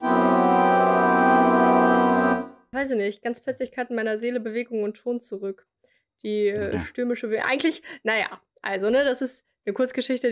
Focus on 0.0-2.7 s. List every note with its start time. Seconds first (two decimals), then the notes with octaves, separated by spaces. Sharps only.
0.02 F#2 B3 C4 E4 G4 G5